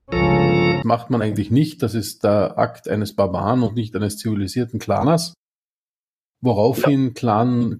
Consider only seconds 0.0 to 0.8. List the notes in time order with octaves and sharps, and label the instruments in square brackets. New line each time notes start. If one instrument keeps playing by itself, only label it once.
[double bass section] G1 C#2 C#4 [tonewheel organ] F3 A4 A#5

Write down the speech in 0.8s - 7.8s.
macht man eigentlich nicht, das ist der Akt eines Barbaren und nicht eines zivilisierten Claners. Woraufhin ja. Clan,